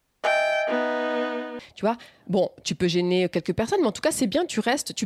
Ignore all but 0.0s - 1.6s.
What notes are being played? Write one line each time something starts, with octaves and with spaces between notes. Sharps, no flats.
D#5 E5 G5 G#5
B3 D#4